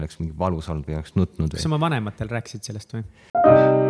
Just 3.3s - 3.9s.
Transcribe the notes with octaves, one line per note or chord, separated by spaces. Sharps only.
F5
C3 G3 D#4 D#5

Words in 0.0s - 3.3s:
oleks mingi valus olnud või oleks nutnud. kas oma vanematel rääkisid sellest või?